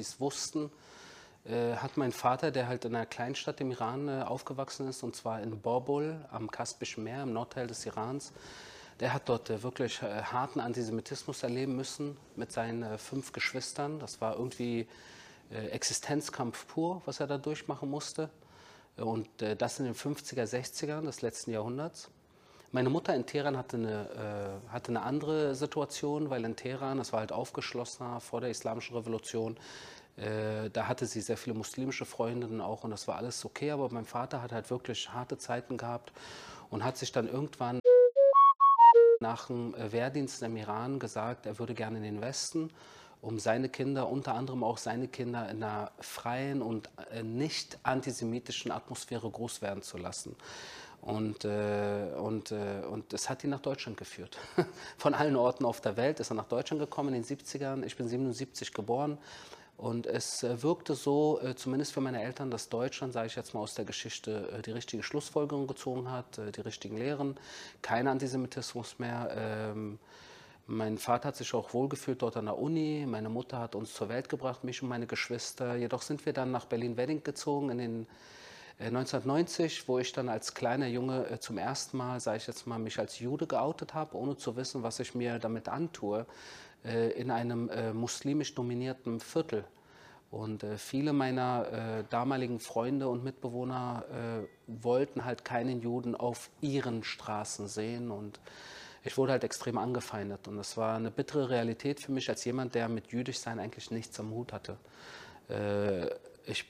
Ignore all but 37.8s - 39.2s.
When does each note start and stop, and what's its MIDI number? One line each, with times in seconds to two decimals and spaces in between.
37.85 38.06 71
38.16 38.33 73
38.34 38.51 85
38.60 38.76 85
38.78 38.91 82
38.94 39.14 70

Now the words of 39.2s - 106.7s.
nach dem äh, Wehrdienst im Iran gesagt, er würde gerne in den Westen um seine Kinder, unter anderem auch seine Kinder, in einer freien und äh, nicht antisemitischen Atmosphäre groß werden zu lassen. Und, äh, und, äh, und es hat ihn nach Deutschland geführt. Von allen Orten auf der Welt ist er nach Deutschland gekommen in den 70ern. Ich bin 77 geboren. Und es äh, wirkte so, äh, zumindest für meine Eltern, dass Deutschland, sage ich jetzt mal aus der Geschichte, äh, die richtige Schlussfolgerung gezogen hat, die richtigen Lehren, kein Antisemitismus mehr. Ähm, mein Vater hat sich auch wohlgefühlt dort an der Uni. Meine Mutter hat uns zur Welt gebracht, mich und meine Geschwister. Jedoch sind wir dann nach Berlin-Wedding gezogen in den 1990, wo ich dann als kleiner Junge zum ersten Mal, sage ich jetzt mal, mich als Jude geoutet habe, ohne zu wissen, was ich mir damit antue, äh, in einem äh, muslimisch dominierten Viertel. Und äh, viele meiner damaligen Freunde und Mitbewohner wollten halt keinen Juden auf ihren Straßen sehen. Und ich wurde halt extrem angefeindet. Und das war eine bittere Realität für mich als jemand, der mit Jüdischsein eigentlich nichts am Hut hatte. Ich